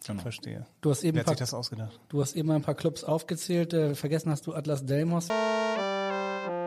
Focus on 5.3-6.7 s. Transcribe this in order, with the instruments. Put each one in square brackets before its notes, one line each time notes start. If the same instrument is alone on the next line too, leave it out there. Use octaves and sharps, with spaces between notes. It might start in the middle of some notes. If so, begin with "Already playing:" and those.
Already playing: [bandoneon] A3 [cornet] A#4
[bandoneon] G3 [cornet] D5
[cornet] C5
[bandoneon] F3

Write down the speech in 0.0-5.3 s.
Genau. Verstehe. Du hast eben Wer hat sich das ausgedacht? Du hast eben ein paar Clubs aufgezählt. Äh, vergessen hast du Atlas Delmos.